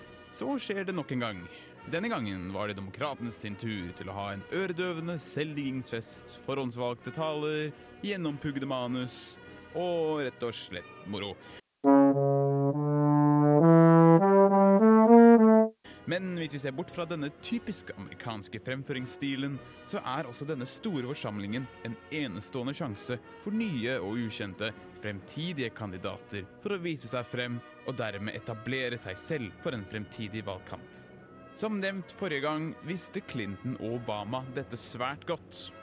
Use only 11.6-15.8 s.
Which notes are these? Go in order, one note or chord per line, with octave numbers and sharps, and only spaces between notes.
C#3
C#3
D3
E3
G3
G3
A3
A#3
A3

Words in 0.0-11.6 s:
Så skjer det nok en gang. Denne gangen var det demokratenes sin tur til å ha en øredøvende selvdiggingsfest, forhåndsvalgte taler, gjennompugde manus og rett og slett moro.